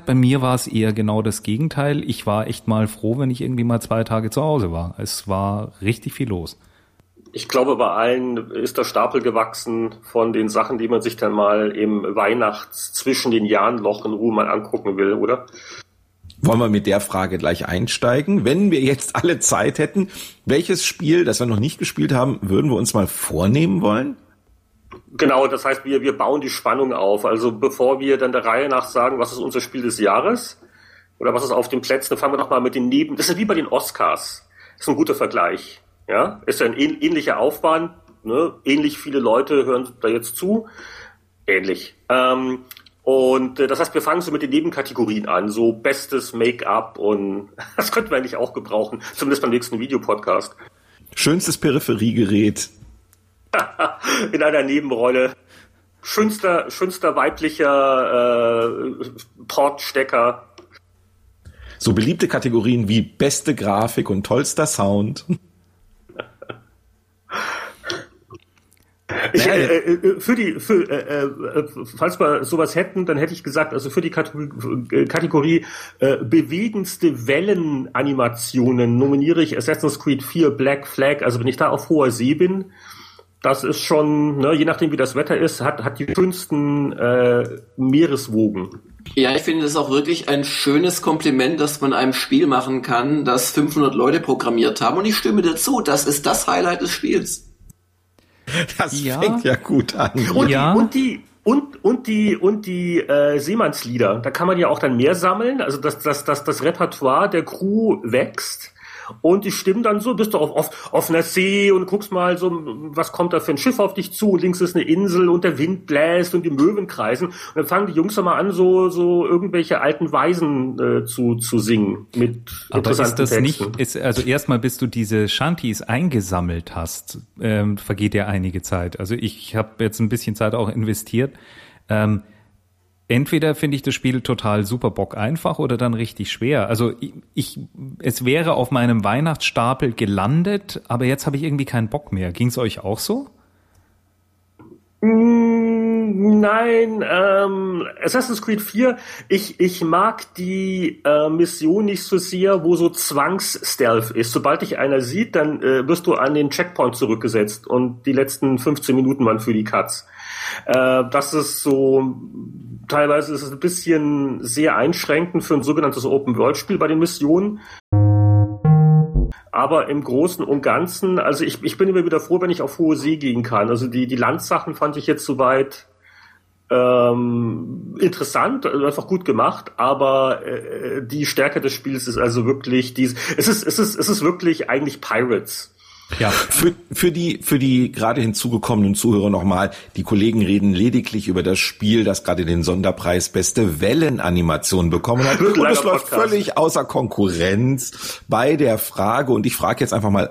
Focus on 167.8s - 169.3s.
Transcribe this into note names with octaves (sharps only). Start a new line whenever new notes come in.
G#2
D#3
G1